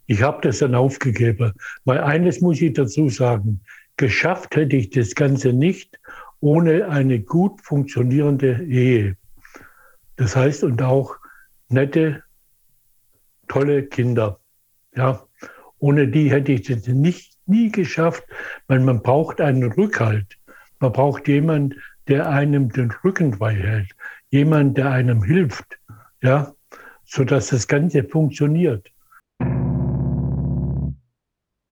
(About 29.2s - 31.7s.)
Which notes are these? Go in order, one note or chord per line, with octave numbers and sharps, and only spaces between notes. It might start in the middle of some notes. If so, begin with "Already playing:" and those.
C#2 B2 F3